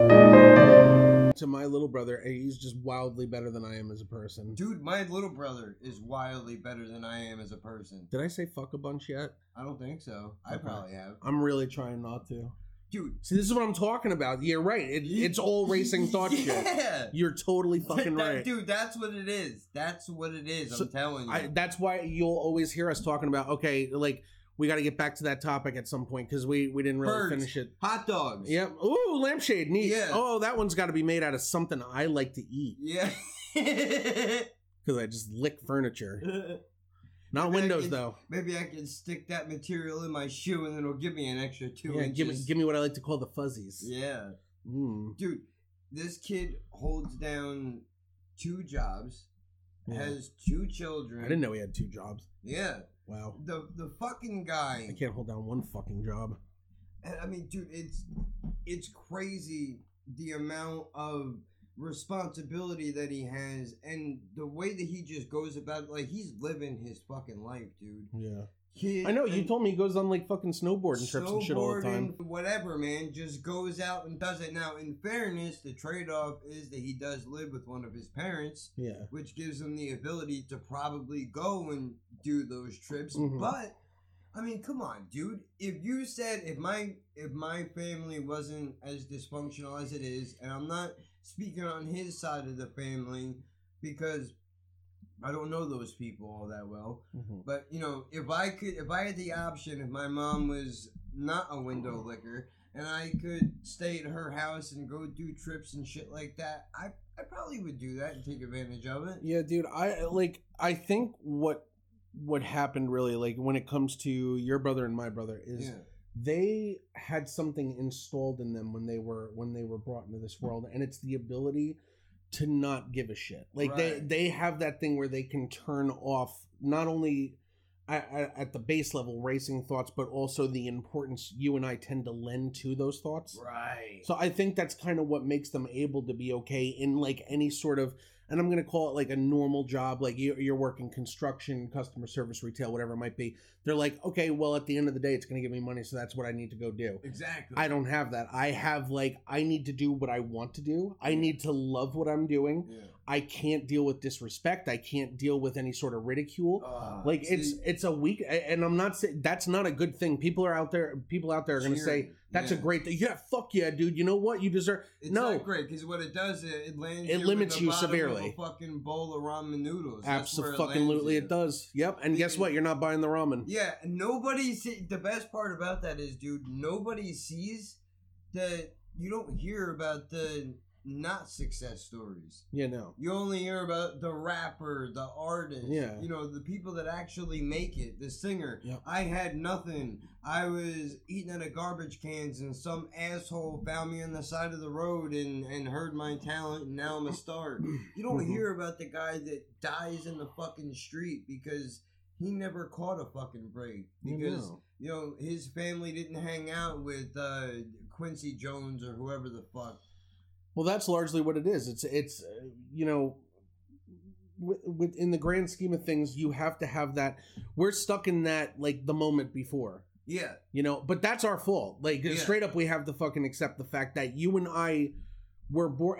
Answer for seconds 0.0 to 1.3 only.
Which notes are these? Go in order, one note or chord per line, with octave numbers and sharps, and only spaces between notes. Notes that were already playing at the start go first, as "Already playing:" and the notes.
Already playing: A#2 D5
G#3 D#4 D#5
C5
C3 D5